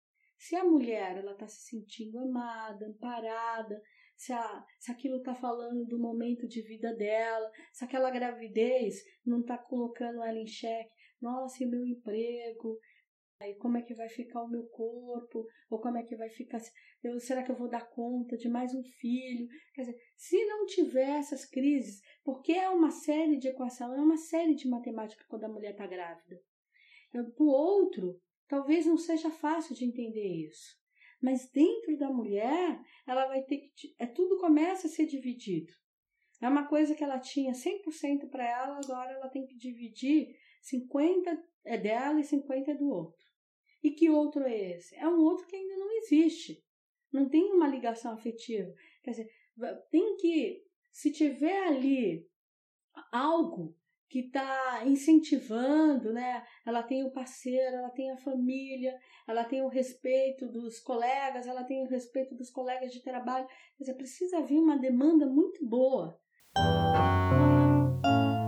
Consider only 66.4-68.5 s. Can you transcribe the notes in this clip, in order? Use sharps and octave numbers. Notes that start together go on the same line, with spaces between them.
E2 G2 E3 G5
F#2 F#3
C3 D4
A2 C#4 F5